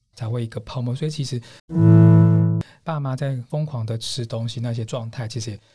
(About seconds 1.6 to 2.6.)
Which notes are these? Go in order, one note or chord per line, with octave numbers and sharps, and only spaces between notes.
A2 E3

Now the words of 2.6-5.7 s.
爸妈在疯狂的吃东西那些状态，其实也